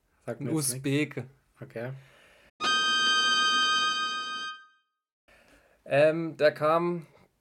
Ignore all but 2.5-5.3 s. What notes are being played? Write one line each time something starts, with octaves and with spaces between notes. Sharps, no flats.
D#6 G6